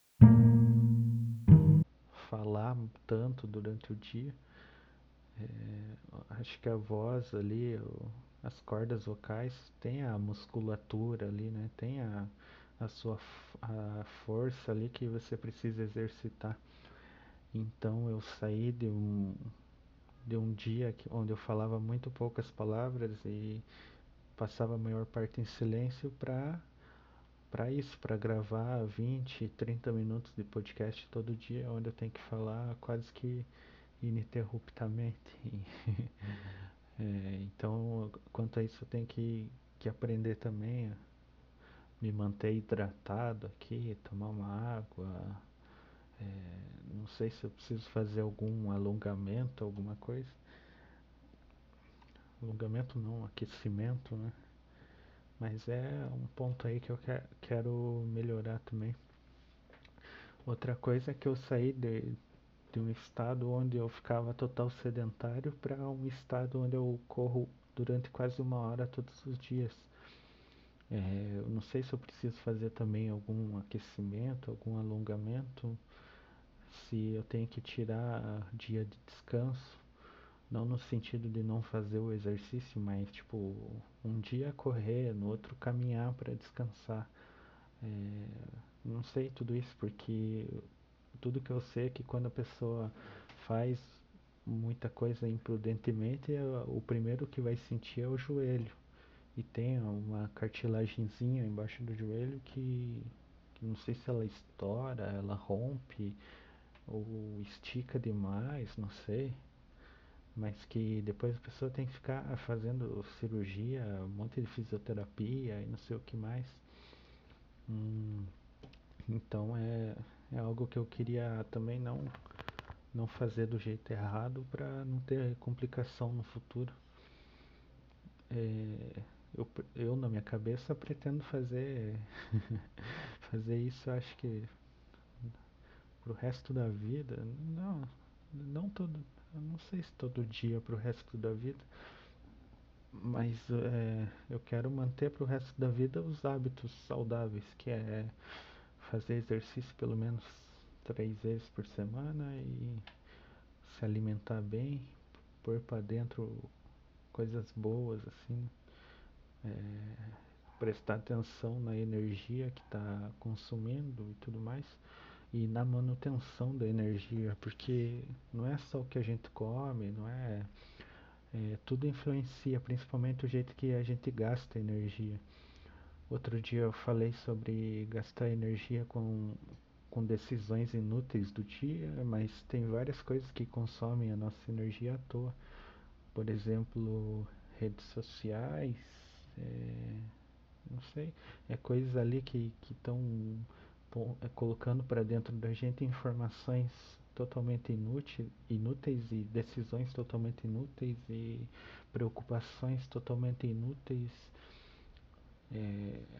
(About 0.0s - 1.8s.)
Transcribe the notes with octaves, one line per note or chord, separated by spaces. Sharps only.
A#2 A3 A#3
G2 D#3